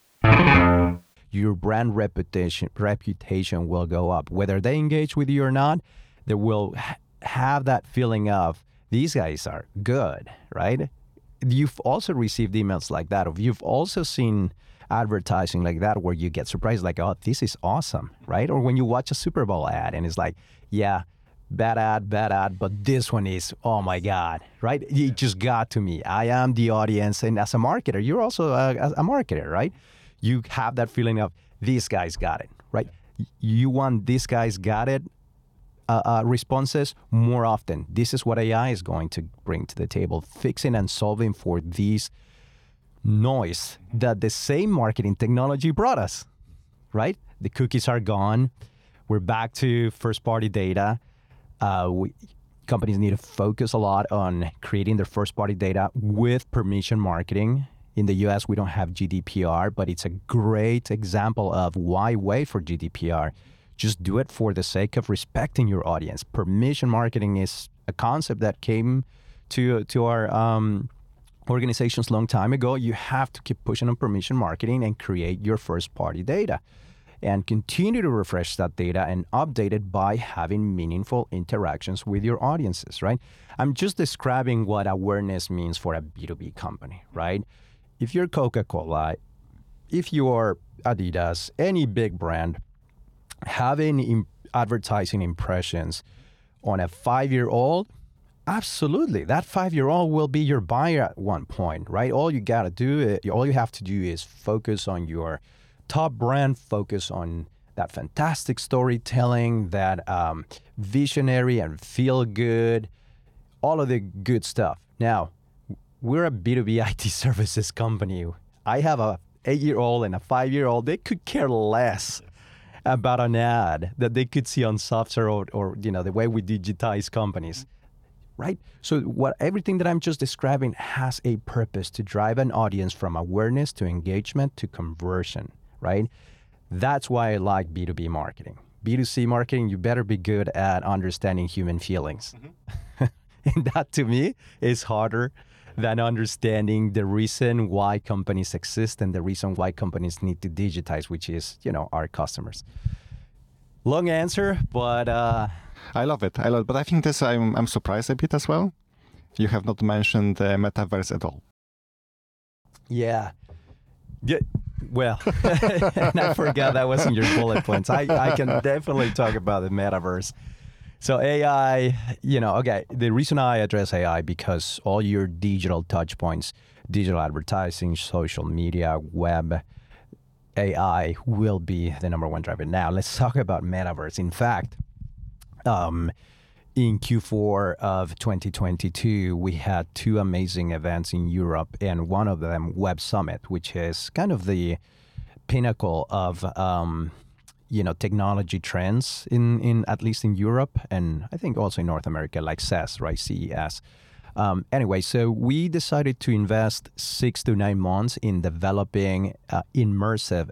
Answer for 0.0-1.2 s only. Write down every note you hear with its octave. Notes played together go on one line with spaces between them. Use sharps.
A2
C#3
F3
C#3
F2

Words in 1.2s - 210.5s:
Your brand reputation reputation will go up. Whether they engage with you or not, they will ha- have that feeling of these guys are good, right? You've also received emails like that, or you've also seen advertising like that where you get surprised, like, oh, this is awesome, right? Or when you watch a Super Bowl ad and it's like, yeah, bad ad, bad ad, but this one is, oh my God, right? It just got to me. I am the audience. And as a marketer, you're also a, a marketer, right? You have that feeling of, these guys got it, right? You want these guys got it uh, uh, responses more often. This is what AI is going to bring to the table, fixing and solving for these noise that the same marketing technology brought us, right? The cookies are gone. We're back to first party data. Uh, we, companies need to focus a lot on creating their first party data with permission marketing. In the US, we don't have GDPR, but it's a great example of why wait for GDPR. Just do it for the sake of respecting your audience. Permission marketing is a concept that came to to our um, organizations long time ago. You have to keep pushing on permission marketing and create your first party data and continue to refresh that data and update it by having meaningful interactions with your audiences, right? I'm just describing what awareness means for a B2B company, right? If you're Coca Cola, if you're Adidas, any big brand, having Im- advertising impressions on a five year old, absolutely. That five year old will be your buyer at one point, right? All you got to do, eh, all you have to do is focus on your top brand focus on that fantastic storytelling, that um, visionary and feel good, all of the good stuff. Now, we're a B2B IT services company. I have a eight year old and a five year old. They could care less about an ad that they could see on software or, or you know the way we digitize companies right so what everything that i'm just describing has a purpose to drive an audience from awareness to engagement to conversion right? That's why I like B2B marketing. B2C marketing, you better be good at understanding human feelings. Mm-hmm. and that to me is harder than understanding the reason why companies exist and the reason why companies need to digitize, which is, you know, our customers. Long answer, but uh, I love it. I love it. But I think this I'm I'm surprised a bit as well. You have not mentioned the metaverse at all. Yeah. Yeah, well, I forgot that wasn't your bullet points. I, I can definitely talk about the metaverse. So AI, you know, okay, the reason I address AI because all your digital touch points, digital advertising, social media, web, AI will be the number one driver. Now, let's talk about metaverse. In fact, um, in Q4 of 2022, we had two amazing events in Europe, and one of them, Web Summit, which is kind of the pinnacle of um, you know technology trends in in at least in Europe, and I think also in North America, like CES, right? CES. Um, anyway, so we decided to invest six to nine months in developing uh, immersive